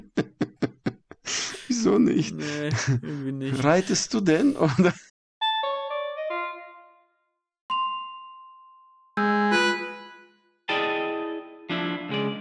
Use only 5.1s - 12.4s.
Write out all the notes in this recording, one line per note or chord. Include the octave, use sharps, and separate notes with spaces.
A5
C#5
D5
D#5
F4
C6 F7
G#3 E6 G6
F4 B4
E4 G#4 D5 D#5 G5 A5
F3 D4 E4
C#2 G#3 D5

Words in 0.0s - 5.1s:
Wieso nicht? Nee, irgendwie nicht. Reitest du denn oder